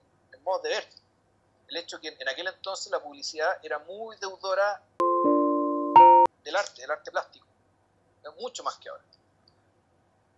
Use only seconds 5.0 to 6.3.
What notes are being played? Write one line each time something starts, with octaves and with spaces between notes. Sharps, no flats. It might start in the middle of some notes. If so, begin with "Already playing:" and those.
Already playing: F4 A4 C5 C6
D4 F4 A#4 D5
F4 C5 A#5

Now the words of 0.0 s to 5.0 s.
en modo de ver. El hecho que en aquel entonces la publicidad era muy deudora